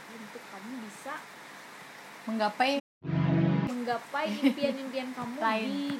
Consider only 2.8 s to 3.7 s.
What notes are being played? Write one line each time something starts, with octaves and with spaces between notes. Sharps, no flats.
F#2 C#3 E3 G#3